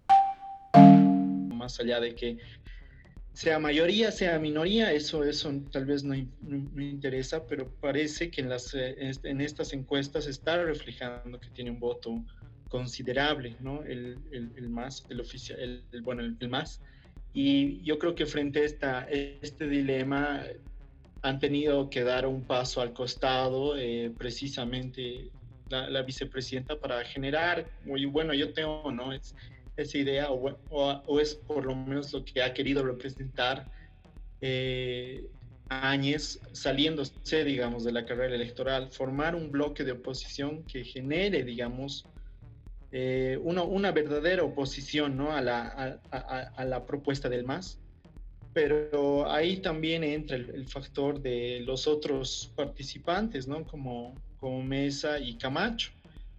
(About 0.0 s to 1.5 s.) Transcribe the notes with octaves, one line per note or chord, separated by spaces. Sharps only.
G5
D#3 G3 C#4 F5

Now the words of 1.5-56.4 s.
Más allá de que sea mayoría, sea minoría, eso, eso tal vez no, interesa, pero parece que en, las, eh, en estas encuestas está reflejando que tiene un voto considerable, ¿no? El, el, el más, el oficial, el, bueno, el, más. Y yo creo que frente a esta, este dilema han tenido que dar un paso al costado, eh, precisamente la, la, vicepresidenta, para generar, muy bueno, yo tengo, ¿no? Es, esa idea o, o, es por lo menos lo que ha querido representar eh, Áñez saliéndose, digamos, de la carrera electoral, formar un bloque de oposición que genere, digamos, eh, una, una, verdadera oposición ¿no? a, la, a, a, a, la propuesta del MAS. Pero ahí también entra el, el, factor de los otros participantes, ¿no? como, como Mesa y Camacho.